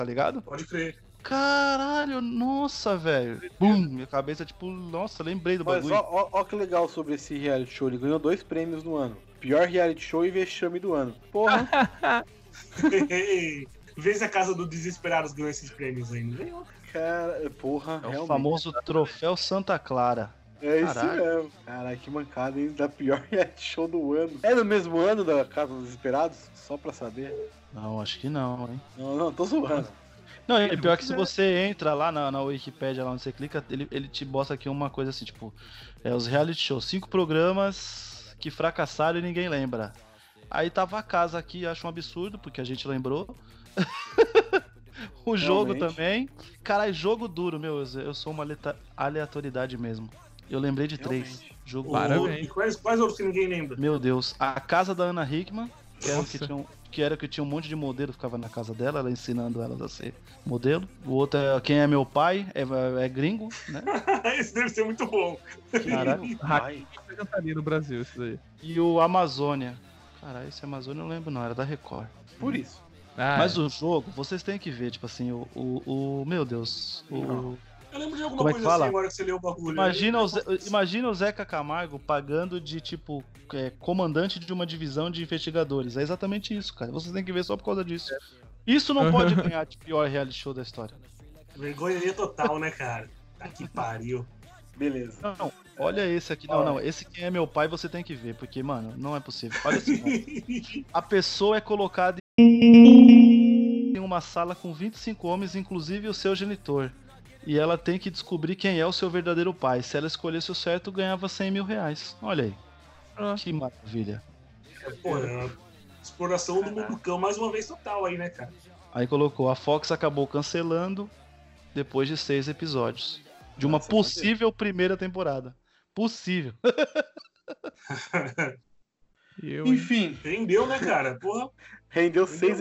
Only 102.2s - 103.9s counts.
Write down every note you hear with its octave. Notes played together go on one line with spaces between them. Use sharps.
A#3
A#3
A#3
C4
A#3